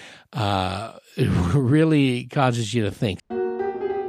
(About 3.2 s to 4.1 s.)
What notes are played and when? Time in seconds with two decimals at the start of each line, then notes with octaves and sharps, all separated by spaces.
3.30 A#3 F#4
3.59 G4
3.74 B2
3.81 G#4
3.90 G4